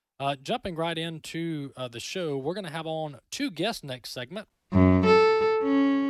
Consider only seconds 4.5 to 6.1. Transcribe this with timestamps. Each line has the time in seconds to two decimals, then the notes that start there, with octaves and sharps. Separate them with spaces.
4.73 F#2
5.06 A4
5.63 C#4